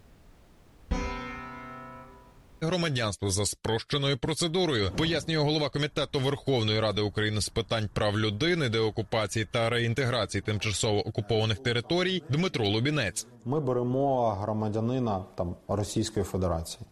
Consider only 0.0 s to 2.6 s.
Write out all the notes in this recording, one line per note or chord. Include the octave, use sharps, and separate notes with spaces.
C3 B3 C#4